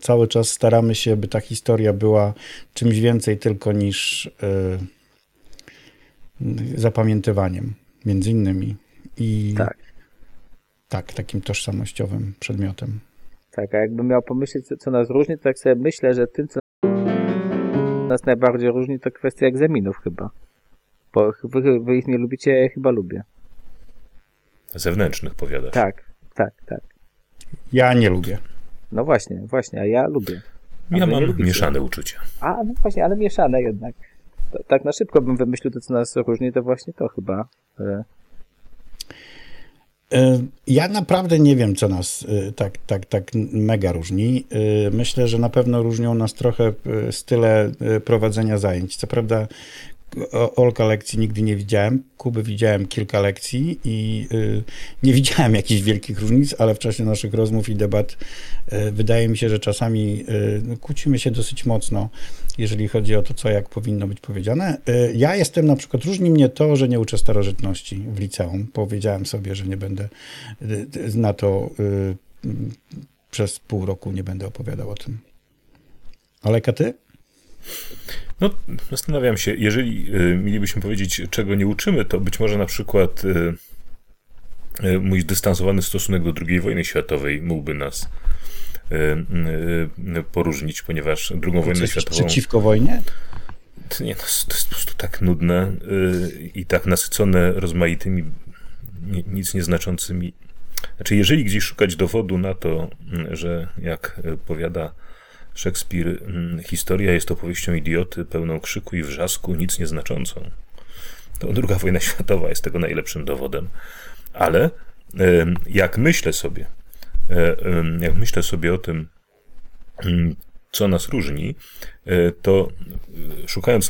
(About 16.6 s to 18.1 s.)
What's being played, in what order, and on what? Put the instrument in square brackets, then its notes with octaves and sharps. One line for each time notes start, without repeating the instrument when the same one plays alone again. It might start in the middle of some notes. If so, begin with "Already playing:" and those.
[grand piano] A#2 [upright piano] G3
[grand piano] F3 A3 C4
F#3
A3 C4 E4
[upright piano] C#3 [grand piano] G#3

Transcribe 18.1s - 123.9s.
nas najbardziej różni, to kwestia egzaminów chyba. Bo wy, wy ich nie lubicie, ja chyba lubię. Zewnętrznych powiadasz. Tak, tak, tak. Ja nie lubię. No właśnie, właśnie, a ja lubię. A Ja mam mieszane uczucia. A, no właśnie, ale mieszane jednak. To, tak na szybko bym wymyślił to, co nas różni, to właśnie to chyba. E, Y, Ja naprawdę nie wiem, co nas y, tak, tak, tak mega różni. Y, Myślę, że na pewno różnią nas trochę y, style y, prowadzenia zajęć. Co prawda, Olka lekcji nigdy nie widziałem. Kuby widziałem kilka lekcji i y, nie widziałem jakichś wielkich różnic, ale w czasie naszych rozmów i debat y, wydaje mi się, że czasami y, no, kłócimy się dosyć mocno, jeżeli chodzi o to, co jak powinno być powiedziane. Ja jestem na przykład, różni mnie to, że nie uczę starożytności w liceum. Powiedziałem sobie, że nie będę na to przez pół roku nie będę opowiadał o tym. Ale ty? No, zastanawiam się, jeżeli y, mielibyśmy powiedzieć, czego nie uczymy, to być może na przykład y, y, mój zdystansowany stosunek do II wojny światowej mógłby nas y, y, y, poróżnić, ponieważ II wojnę Coś światową... przeciwko wojnie? To Nie, no, to jest po prostu tak nudne i tak nasycone rozmaitymi, ni- nic nieznaczącymi. Znaczy, jeżeli gdzieś szukać dowodu na to, że jak powiada Szekspir, mm, historia jest opowieścią idioty, pełną krzyku i wrzasku, nic nieznaczącą, to II wojna światowa jest tego najlepszym dowodem. Ale jak myślę sobie, e, jak myślę sobie o tym, mm, co nas różni, e, to e, szukając